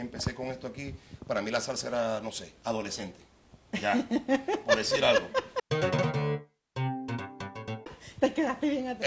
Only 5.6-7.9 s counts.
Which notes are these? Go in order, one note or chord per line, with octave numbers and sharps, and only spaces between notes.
D#3
F#2 F#3
D#2 D#3
F#3
D#2 D#3
D2 D3
C3
A#2
G2
G2
A2
A2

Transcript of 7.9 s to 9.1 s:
Te quedaste bien atrás.